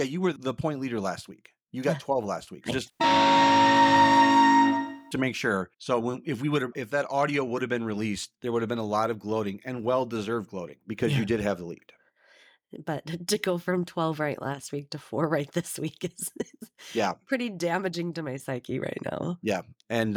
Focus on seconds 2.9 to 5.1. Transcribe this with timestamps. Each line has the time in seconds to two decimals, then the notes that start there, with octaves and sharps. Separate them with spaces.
3.01 C#4 E4 A#5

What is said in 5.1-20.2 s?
to make sure. So when, if we would have, if that audio would have been released, there would have been a lot of gloating and well deserved gloating because Yeah. you did have the lead. but to go from 12 right last week to four right this week is, is Yeah. pretty damaging to my psyche right now Yeah, and